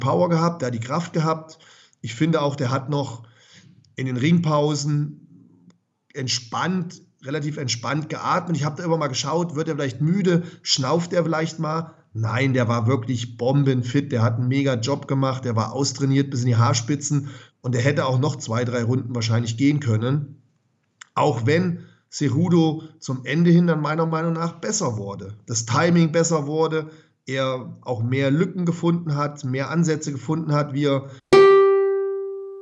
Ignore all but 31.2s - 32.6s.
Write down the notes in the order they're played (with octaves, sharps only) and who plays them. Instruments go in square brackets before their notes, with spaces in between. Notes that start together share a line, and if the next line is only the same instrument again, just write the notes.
[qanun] G4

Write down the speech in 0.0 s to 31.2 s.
Power gehabt, der hat die Kraft gehabt. Ich finde auch, der hat noch in den Ringpausen entspannt, relativ entspannt geatmet. Ich habe da immer mal geschaut, wird er vielleicht müde, schnauft er vielleicht mal. Nein, der war wirklich bombenfit, der hat einen mega Job gemacht, der war austrainiert bis in die Haarspitzen und der hätte auch noch zwei, drei Runden wahrscheinlich gehen können. Auch wenn Cerudo zum Ende hin dann meiner Meinung nach besser wurde. Das Timing besser wurde, er auch mehr Lücken gefunden hat, mehr Ansätze gefunden hat, wie er